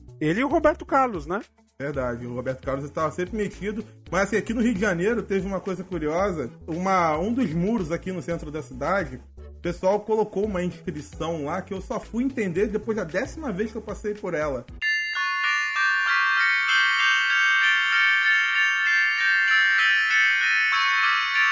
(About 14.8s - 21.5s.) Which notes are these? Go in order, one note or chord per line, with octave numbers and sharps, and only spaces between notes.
A6 C7 F7
C#6 F#6 A6
D6 F#6 A#6 D7 F7
D6 G6 A#6 D7
C#6 F6 G#6 B6
F6 A#6 C#7
E6 G6 C7 E7 G7
D6 G6 C7 F7
F6 G#6 C#7 F7
A6 D7 G7
F6 A#6 C#7 E7
A6 C#7 F7
A6 C#7 F7
G6 C7 E7
G6 A#6 D7
E6 A6 D7 F#7
E6 G6 B6 D#7 G7
F#6 A6 C#7 E7
F#6 A#6 D#7
C#6 E6 G#6 C#7
D6 F6 G#6 B6 D#7
A6 D7 F7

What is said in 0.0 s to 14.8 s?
Ele e o Roberto Carlos, né? Verdade, o Roberto Carlos estava sempre metido. Mas assim, aqui no Rio de Janeiro teve uma coisa curiosa. Uma, um dos muros aqui no centro da cidade o pessoal colocou uma inscrição lá que eu só fui entender depois da décima vez que eu passei por ela.